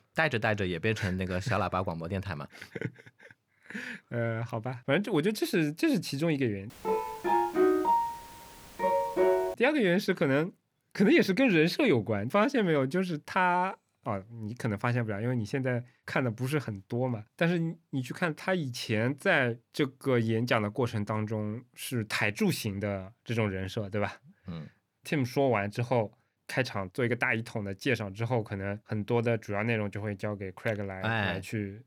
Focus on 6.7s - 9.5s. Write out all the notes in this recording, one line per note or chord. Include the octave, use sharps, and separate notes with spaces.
A4 B4
F4 G#5 A#5
D4 D#4 F#4
A#5
A#4 C#5
E4 F#4 A#4 C#5